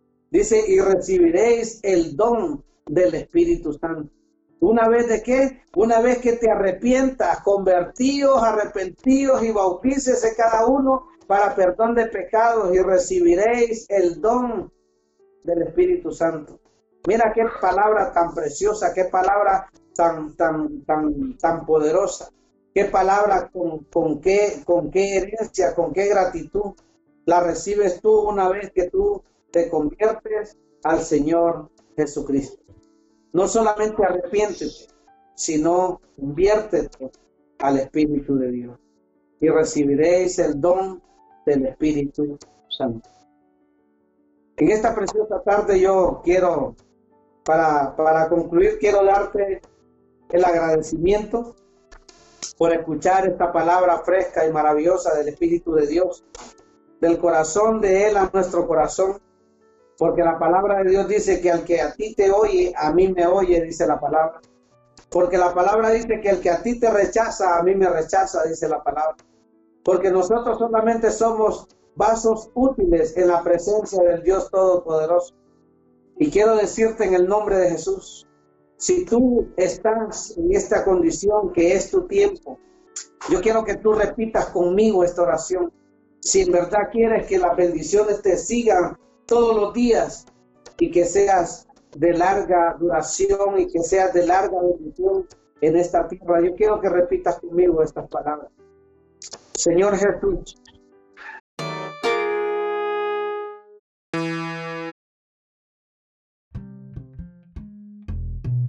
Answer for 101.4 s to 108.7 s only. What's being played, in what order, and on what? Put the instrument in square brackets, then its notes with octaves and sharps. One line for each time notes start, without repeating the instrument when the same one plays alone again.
[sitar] D#2 F#3 A3 [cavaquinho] D5
[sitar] G#3 [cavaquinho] F4 A#4 D6 [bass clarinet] G#4
[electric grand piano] E3
[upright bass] C3 G3
C3
F3
G#3
E1
B2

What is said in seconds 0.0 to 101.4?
Dice, y recibiréis el don del Espíritu Santo. Una vez de qué? Una vez que te arrepientas, convertidos, arrepentidos y bautícese cada uno para perdón de pecados y recibiréis el don del Espíritu Santo. Mira qué palabra tan preciosa, qué palabra tan, tan, tan, tan poderosa, qué palabra con, con, qué, con qué herencia, con qué gratitud la recibes tú una vez que tú te conviertes al Señor Jesucristo. No solamente arrepiéntete, sino conviértete al Espíritu de Dios y recibiréis el don del Espíritu Santo. En esta preciosa tarde yo quiero, para, para concluir, quiero darte el agradecimiento por escuchar esta palabra fresca y maravillosa del Espíritu de Dios, del corazón de Él a nuestro corazón porque la palabra de Dios dice que al que a ti te oye, a mí me oye, dice la palabra. Porque la palabra dice que el que a ti te rechaza, a mí me rechaza, dice la palabra. Porque nosotros solamente somos vasos útiles en la presencia del Dios Todopoderoso. Y quiero decirte en el nombre de Jesús, si tú estás en esta condición que es tu tiempo, yo quiero que tú repitas conmigo esta oración. Si en verdad quieres que las bendiciones te sigan todos los días y que seas de larga duración y que seas de larga bendición en esta tierra. Yo quiero que repitas conmigo estas palabras. Señor Jesús,